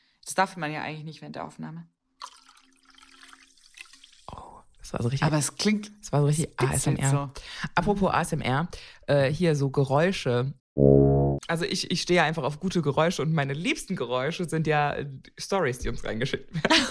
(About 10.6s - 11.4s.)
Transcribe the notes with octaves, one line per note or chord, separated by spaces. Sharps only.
C#2